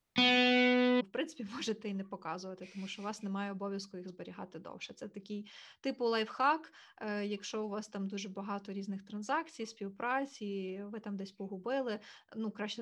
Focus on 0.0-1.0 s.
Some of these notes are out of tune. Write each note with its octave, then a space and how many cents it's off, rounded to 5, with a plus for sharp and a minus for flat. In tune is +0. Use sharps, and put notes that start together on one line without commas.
B3 +15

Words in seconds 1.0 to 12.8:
в принципі можете і не показувати, тому що у вас немає обов'язку їх зберігати довше. Це такий типу лайфхак. Е, Якщо у вас там дуже багато різних транзакцій, співпраці, ви там десь погубили. Ну краще,